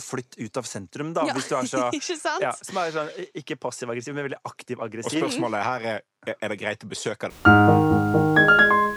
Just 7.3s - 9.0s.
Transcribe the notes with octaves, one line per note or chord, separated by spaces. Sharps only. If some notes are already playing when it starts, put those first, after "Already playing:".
G#2 F6
D#3
G#2
D#3
G#3 G#6
F6
G#3 G#6
C6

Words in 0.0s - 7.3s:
flytt ut av sentrum, da. Ja, Hvis du er så ikke sant? ja, Som er sånn ikke passiv-aggressiv, men veldig Og aktiv-aggressiv. spørsmålet her er er det greit å besøke